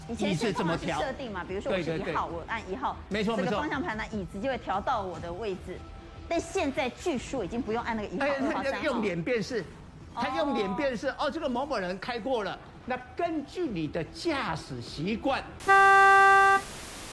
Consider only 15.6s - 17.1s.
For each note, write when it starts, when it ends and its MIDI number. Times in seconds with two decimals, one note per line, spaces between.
15.68 16.56 67